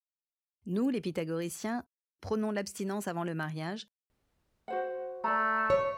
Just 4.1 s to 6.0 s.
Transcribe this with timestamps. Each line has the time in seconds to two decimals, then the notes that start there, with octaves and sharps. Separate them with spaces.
4.68 F#4 C5 F#5
5.24 A3 D5 A#5
5.70 C#5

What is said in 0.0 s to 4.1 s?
Nous, les pythagoriciens, prônons l'abstinence avant le mariage